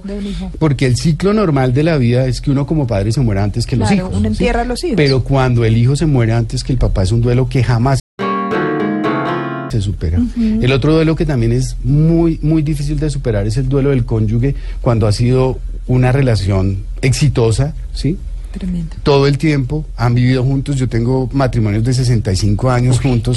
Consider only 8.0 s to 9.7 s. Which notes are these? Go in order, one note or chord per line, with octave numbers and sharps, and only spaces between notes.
G3 A#3 C#4
D3 D#3 F3 F#3
G#3
C#3 E3 A3 C4
F3 E4 F4